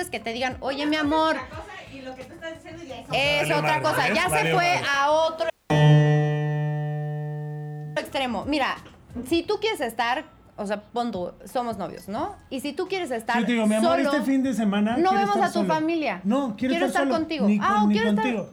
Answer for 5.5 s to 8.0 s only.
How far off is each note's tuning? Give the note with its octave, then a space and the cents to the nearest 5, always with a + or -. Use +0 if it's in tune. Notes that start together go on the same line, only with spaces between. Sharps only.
D3 +30